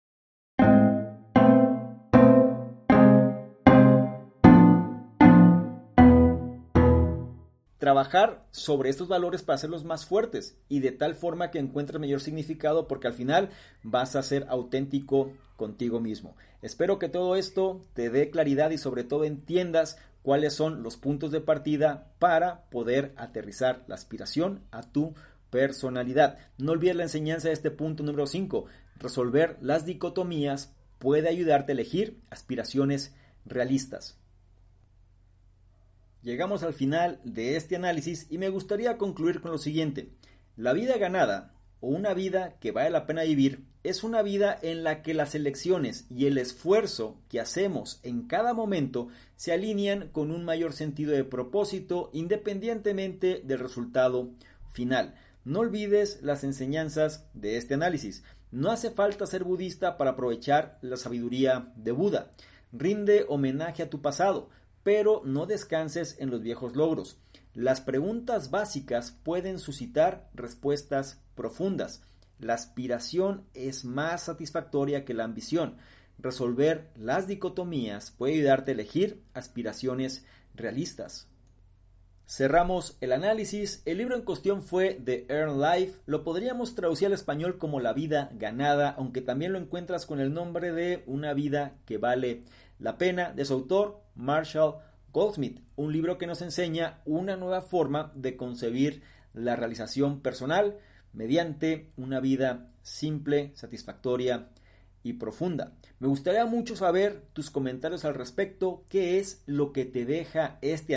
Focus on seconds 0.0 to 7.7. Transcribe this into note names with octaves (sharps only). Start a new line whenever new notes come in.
A2 G#3 C4
B2 A3 C4
B2 A3 C4
C3 G#3 C4
C3 G#3 C4
A2 F3 B3 D4
A2 F3 B3 D4
E2 B2 B3
E2 B2 B3